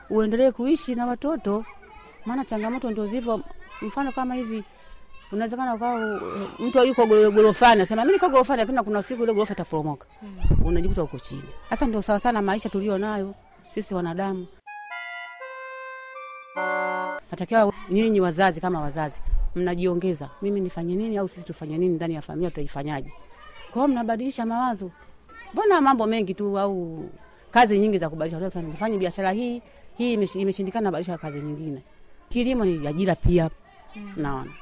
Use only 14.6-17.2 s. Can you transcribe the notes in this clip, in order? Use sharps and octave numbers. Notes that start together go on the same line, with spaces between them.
G#5
F5 B5
C5
D6
F#3 D4 C6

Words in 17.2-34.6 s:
natakiwa nyinyi wazazi kama wazazi mnajiongeza mimi nifanye nini au sisi tufanye nini ndani ya familia tutaifanyaje? Kwao mnabadilisha mawazo. Mbona mambo mengi tu au kazi nyingi za kubadilisha? Sasa nifanye biashara hii hii imeshindikana nabadilisha kazi nyingine. Kilimo ni ajira pia. Naona